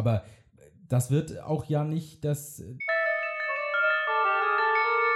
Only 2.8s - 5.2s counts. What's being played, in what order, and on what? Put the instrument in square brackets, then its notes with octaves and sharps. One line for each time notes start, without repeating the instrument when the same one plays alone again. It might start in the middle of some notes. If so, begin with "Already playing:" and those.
Already playing: [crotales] C#7
[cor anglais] E5 [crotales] A6
[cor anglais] D#5 [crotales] A6
[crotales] E7
A6
[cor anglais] C#5
[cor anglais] D5 [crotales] E7
[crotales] F6
[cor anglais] D#5
[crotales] A6
[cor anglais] A4 [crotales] D6
[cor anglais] G4 [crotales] D6
[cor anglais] G#4 [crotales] F6
[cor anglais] A4 [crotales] A6
[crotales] C#7
[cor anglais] A#4
[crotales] C#7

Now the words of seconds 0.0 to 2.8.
Aber das wird auch ja nicht das,